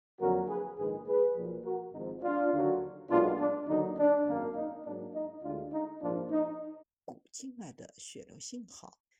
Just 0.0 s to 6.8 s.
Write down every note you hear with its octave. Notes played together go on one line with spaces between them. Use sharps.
F2 D3 F#3 A#3 F#4 A#4
G#4 B4
A#1 G#2 D#3 G#3 G#4 B4
G#4 B4
B1 A#2 F3
F#4 A#4
G#1 G#2 F3 D#4
D4 F4
D#2 D3 F#3
B1 A#2 G#3 B3 D4 F4
D4
D#2 D3 F#3 D#4
D4
G#1 F#2 D#3 A#3
D#4
G#2 F#3 A#3 D4
D#4
D2 D3 G#3 D4 F4
D#4
A#1 G#2 F3 A#3 D4 F4
D#4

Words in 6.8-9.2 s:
骨静脉的血流信号。